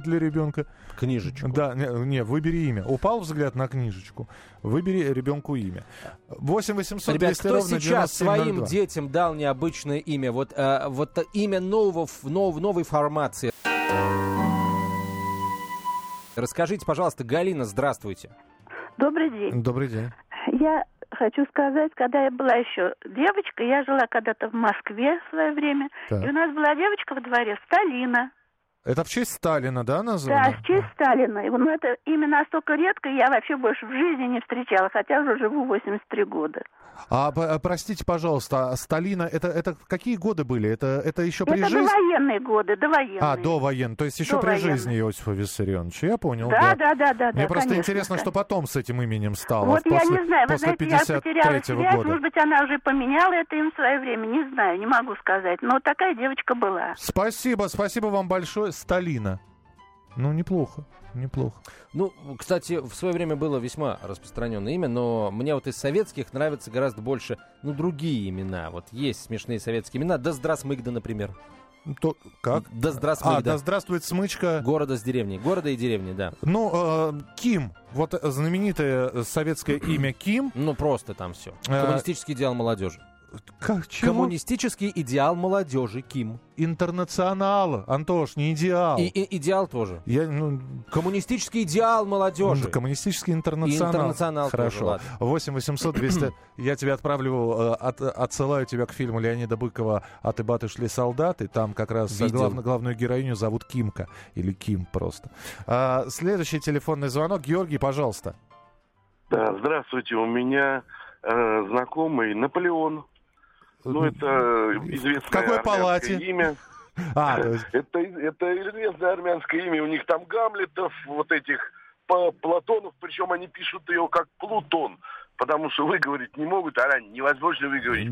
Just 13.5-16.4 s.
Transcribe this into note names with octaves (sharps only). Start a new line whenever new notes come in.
D#4 G4 A#4 F#5 G5
G2 D5 A5
F3 A3 B3 B5